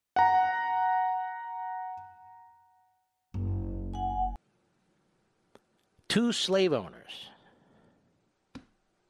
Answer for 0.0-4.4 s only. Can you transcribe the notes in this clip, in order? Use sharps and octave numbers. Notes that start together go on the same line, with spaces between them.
F#5 A#5
F#1
F#5 G#5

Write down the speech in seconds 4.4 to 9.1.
Two slave owners